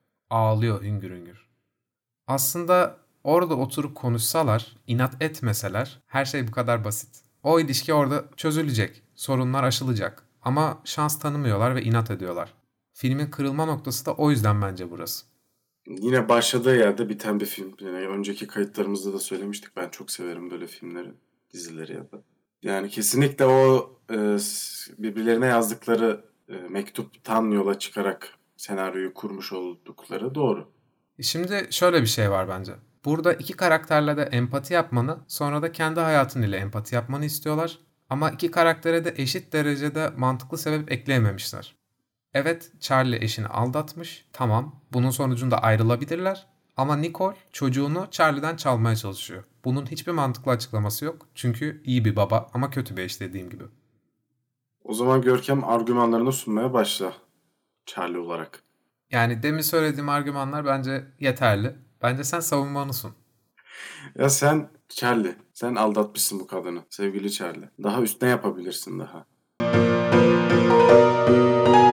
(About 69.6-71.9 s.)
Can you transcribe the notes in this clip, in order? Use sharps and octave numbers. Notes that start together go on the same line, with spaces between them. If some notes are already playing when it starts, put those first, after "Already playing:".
Already playing: A#2 F3 D5
A#2 F3
A#2 F3 B4
A#2 F3
A#4
B4
B2 A#4 D5
B2
B2 A#5
G#5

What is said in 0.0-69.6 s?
Ağlıyor hüngür hüngür. Aslında orada oturup konuşsalar, inat etmeseler her şey bu kadar basit. O ilişki orada çözülecek. Sorunlar aşılacak. Ama şans tanımıyorlar ve inat ediyorlar. Filmin kırılma noktası da o yüzden bence burası. Yine başladığı yerde biten bir film. Yani önceki kayıtlarımızda da söylemiştik. Ben çok severim böyle filmleri, dizileri ya da. Yani kesinlikle o e, birbirlerine yazdıkları e, mektuptan yola çıkarak senaryoyu kurmuş oldukları doğru. Şimdi şöyle bir şey var bence. Burada iki karakterle de empati yapmanı, sonra da kendi hayatın ile empati yapmanı istiyorlar. Ama iki karaktere de eşit derecede mantıklı sebep ekleyememişler. Evet Charlie eşini aldatmış. Tamam bunun sonucunda ayrılabilirler. Ama Nicole çocuğunu Charlie'den çalmaya çalışıyor. Bunun hiçbir mantıklı açıklaması yok. Çünkü iyi bir baba ama kötü bir eş dediğim gibi. O zaman Görkem argümanlarını sunmaya başla. Charlie olarak. Yani demin söylediğim argümanlar bence yeterli. Bence sen savunmanı sun. Ya sen Charlie, sen aldatmışsın bu kadını. Sevgili Charlie. Daha üstüne yapabilirsin daha.